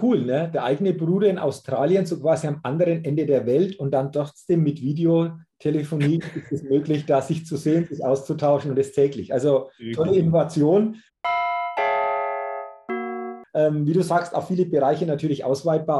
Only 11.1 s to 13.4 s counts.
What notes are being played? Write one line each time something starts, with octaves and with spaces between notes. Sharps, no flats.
F5 B5 E6
G#4 C#5 E5 F5 G5 A5
A#3 F#4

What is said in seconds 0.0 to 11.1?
cool, ne? Der eigene Bruder in Australien, so quasi am anderen Ende der Welt und dann trotzdem mit Videotelefonie ist es möglich, da sich zu sehen, sich auszutauschen und das täglich. Also tolle Innovation.